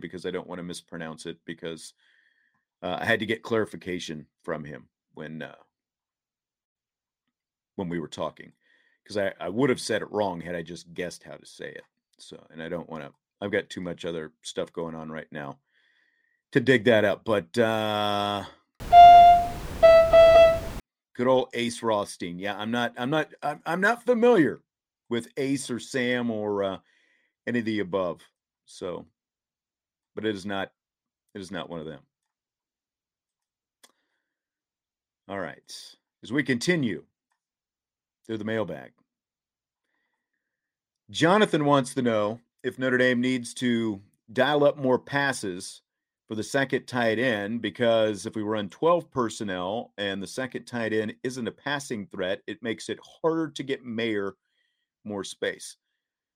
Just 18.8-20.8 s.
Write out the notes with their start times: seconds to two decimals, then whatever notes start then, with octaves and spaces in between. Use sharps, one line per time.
18.93 F5
19.83 E5
20.12 E5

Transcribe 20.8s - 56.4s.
good old Ace Rothstein. Yeah, I'm not. I'm not. I'm, I'm not familiar with Ace or Sam or uh, any of the above. So, but it is not. It is not one of them. All right. As we continue through the mailbag, Jonathan wants to know if Notre Dame needs to dial up more passes for the second tight end because if we run 12 personnel and the second tight end isn't a passing threat, it makes it harder to get Mayer more space.